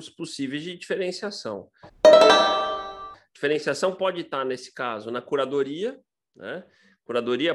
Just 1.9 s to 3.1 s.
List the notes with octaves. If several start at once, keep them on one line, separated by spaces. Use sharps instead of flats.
D#5
E5
A4
G4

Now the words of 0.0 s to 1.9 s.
os possíveis de diferenciação.